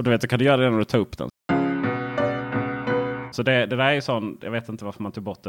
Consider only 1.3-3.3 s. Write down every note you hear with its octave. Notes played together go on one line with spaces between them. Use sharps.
C#2 C#3 F3 F5
C#2 B2
C#2 B2 D5
C#2 B2
C#2 B2 B4